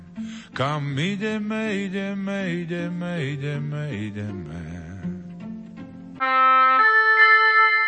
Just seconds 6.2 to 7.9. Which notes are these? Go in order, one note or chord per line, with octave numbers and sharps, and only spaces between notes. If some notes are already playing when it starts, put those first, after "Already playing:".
C4
A4 A6
E6 A6 C7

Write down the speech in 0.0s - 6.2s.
Kam ideme, ideme, ideme, ideme, ideme.